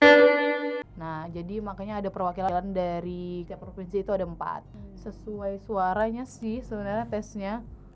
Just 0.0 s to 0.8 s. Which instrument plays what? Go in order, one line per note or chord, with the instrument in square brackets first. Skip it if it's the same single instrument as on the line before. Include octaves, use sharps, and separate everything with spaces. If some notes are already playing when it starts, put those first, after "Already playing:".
[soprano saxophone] D4 [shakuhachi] B4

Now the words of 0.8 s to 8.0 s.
Nah, jadi makanya ada perwakilan dari tiap provinsi itu ada empat. Sesuai suaranya sih sebenarnya tesnya.